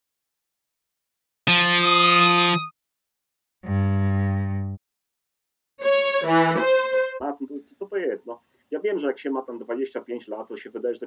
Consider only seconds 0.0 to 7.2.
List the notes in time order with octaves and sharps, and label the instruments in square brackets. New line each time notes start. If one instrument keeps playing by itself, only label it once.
[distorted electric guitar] F3
[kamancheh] D#6
[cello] G2
[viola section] C#5
E3
C5